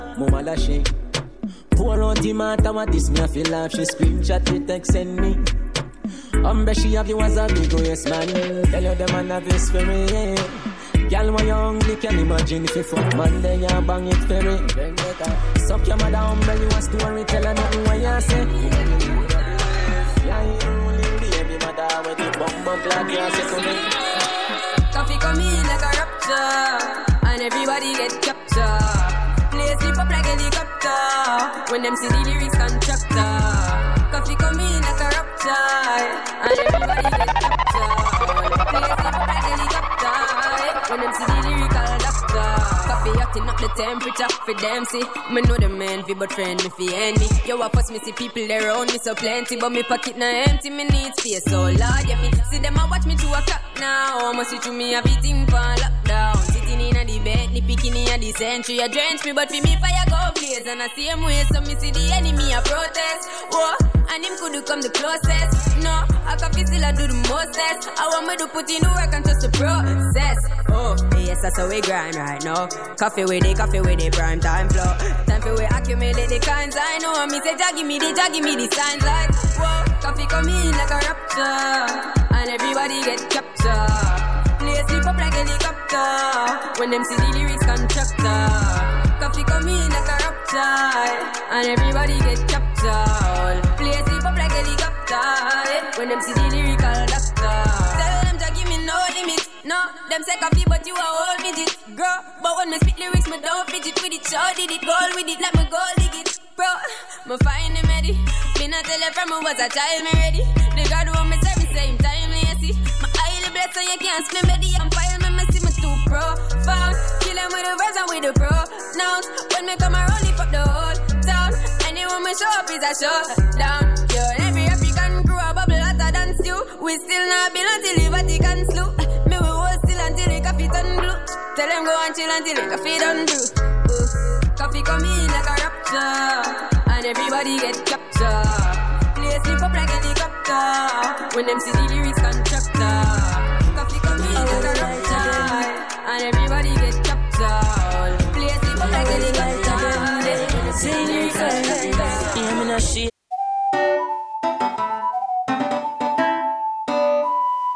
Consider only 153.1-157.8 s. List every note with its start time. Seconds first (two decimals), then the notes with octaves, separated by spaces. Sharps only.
153.31 F#5
153.37 G5
153.73 D4 F#4
153.99 B5
154.08 A5
154.43 C4 E4 A5
154.60 G3 B3
154.73 A5
154.77 A3 B5
154.90 A5
155.02 B5
155.13 F#5
155.21 G5
155.28 F#5
155.48 A3 C4 G5
155.60 B3 D4
155.71 B3 D4
155.83 A5
156.00 B3 D4
156.18 C4 E4
156.88 B3 D4
157.24 B5